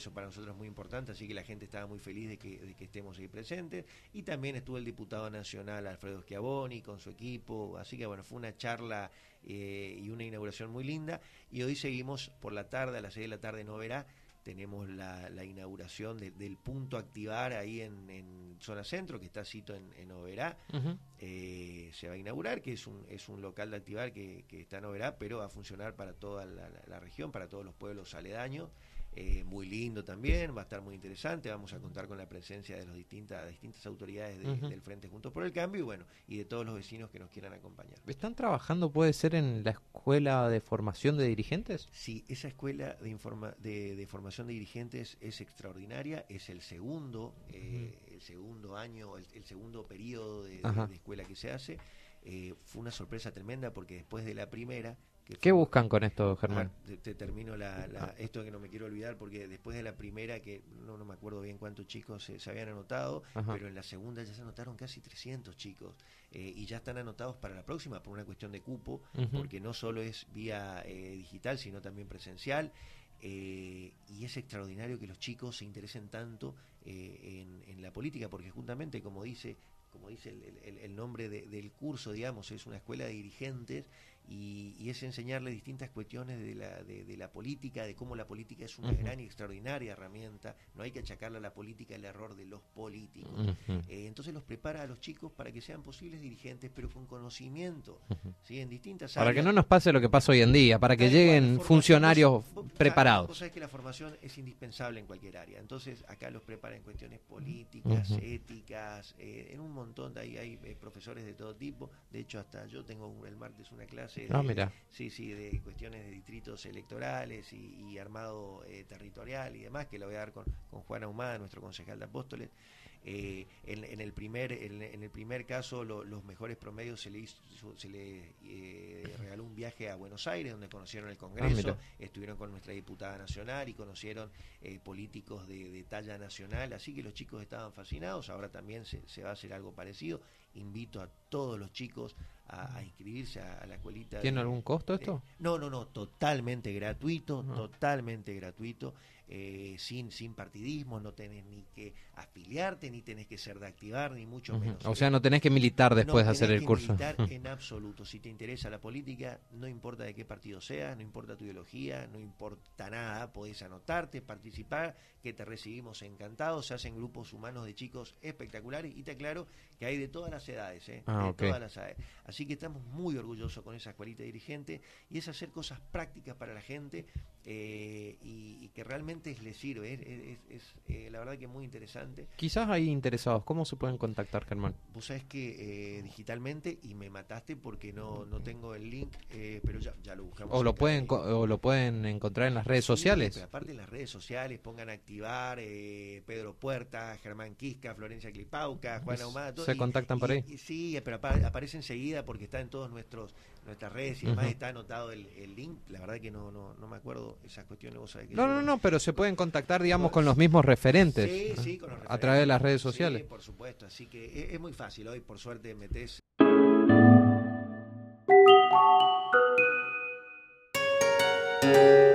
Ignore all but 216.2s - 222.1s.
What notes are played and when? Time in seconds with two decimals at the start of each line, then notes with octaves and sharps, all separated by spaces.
216.40 A3 C#4 E4 G#4
216.89 A2 B3 D5
218.28 G4 F#5 B6
218.46 D#6 F7 G7
218.71 F#5 A5 C#6
219.00 F#7
219.33 B4 D#6 F6 F#6
219.58 D#7
220.75 C#5
221.01 A#4
221.19 F#5
221.62 C#3
221.74 G4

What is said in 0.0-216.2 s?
eso para nosotros es muy importante, así que la gente estaba muy feliz de que, de que estemos ahí presentes. Y también estuvo el diputado nacional Alfredo Schiavoni con su equipo, así que bueno, fue una charla eh, y una inauguración muy linda. Y hoy seguimos por la tarde, a las 6 de la tarde no verá tenemos la, la inauguración del punto activar ahí en, zona centro que está cito en, en Oberá. Eh, se va a inaugurar que es un es un local de activar que, que está en Oberá pero va a funcionar para toda la región para todos los pueblos aledaños eh, muy lindo también, va a estar muy interesante, vamos a contar con la presencia de las distintas, distintas autoridades del Frente Juntos por el Cambio y bueno, y de todos los vecinos que nos quieran acompañar. ¿Están trabajando, puede ser, en la escuela de formación de dirigentes? Sí, esa escuela de, informa de, formación de dirigentes es extraordinaria, es el segundo, eh, el segundo año, el, segundo periodo de, escuela que se hace. Eh, fue una sorpresa tremenda porque después de la primera ¿Qué buscan con esto, Germán? Ah, te, termino la, ah. esto que no me quiero olvidar, porque después de la primera, que no, no me acuerdo bien cuántos chicos se, habían anotado, pero en la segunda ya se anotaron casi 300 chicos eh, y ya están anotados para la próxima por una cuestión de cupo, porque no solo es vía eh, digital, sino también presencial. Eh, y es extraordinario que los chicos se interesen tanto en, en, la política, porque justamente, como dice como dice el, el, nombre del curso, digamos, es una escuela de dirigentes y, es enseñarle distintas cuestiones de la, de, la política, de cómo la política es una gran y extraordinaria herramienta, no hay que achacarle a la política el error de los políticos. Eh, entonces los prepara a los chicos para que sean posibles dirigentes, pero con conocimiento, ¿sí? en distintas Para que no nos pase lo que pasa hoy en día, para que lleguen funcionarios preparados. Vos sabés que la formación es indispensable en cualquier área, entonces acá los prepara en cuestiones políticas, éticas, eh, en un montón, de ahí hay eh, profesores de todo tipo. De hecho, hasta yo tengo el martes una clase ah, de, sí, sí, de cuestiones de distritos electorales y, armado eh, territorial y demás, que lo voy a dar con, con Juan Ahumada, nuestro concejal de Apóstoles. Eh, en, el primer en, el primer caso los mejores promedios se le hizo, se le eh, regaló un viaje a Buenos Aires donde conocieron el Congreso ah, estuvieron con nuestra diputada nacional y conocieron eh, políticos de, talla nacional así que los chicos estaban fascinados ahora también se, se va a hacer algo parecido invito a todos los chicos a, inscribirse a, la escuelita. ¿Tiene algún costo esto? no, no, no, totalmente gratuito, totalmente gratuito. Eh, sin, sin partidismo, no tenés ni que afiliarte, ni tenés que ser de activar, ni mucho menos. O sea, no tenés que militar después de hacer el curso. Militar en absoluto. Si te interesa la política, no importa de qué partido seas, no importa tu ideología, no importa nada, podés anotarte, participar, que te recibimos encantados. Se hacen grupos humanos de chicos espectaculares y te aclaro que hay de todas las edades, ¿eh? ah, de todas las edades. Así que estamos muy orgullosos con esa escuelita dirigente y es hacer cosas prácticas para la gente eh, y, que realmente les sirve. Es, es, eh, la verdad que es muy interesante. Quizás hay interesados. ¿Cómo se pueden contactar, Germán? Vos sabés que eh, digitalmente, y me mataste porque no, no tengo el link, pero ya, ya lo buscamos. O lo, pueden, o lo pueden encontrar en las redes sociales. aparte en las redes sociales, pongan a activar Pedro Puerta, Germán Quisca, Florencia Clipauca, Juana Ahumada. ¿Se contactan por ahí? sí, pero aparece enseguida porque está en todos nuestros nuestras redes y demás está anotado el, link. La verdad que no, no, no me acuerdo esas cuestiones. Vos sabés que no, no, no, pero se pueden contactar, digamos, con los mismos referentes. Sí, sí, con los referentes. A través de las redes sociales. Sí, por supuesto. Así que es, muy fácil. Hoy, por suerte, metes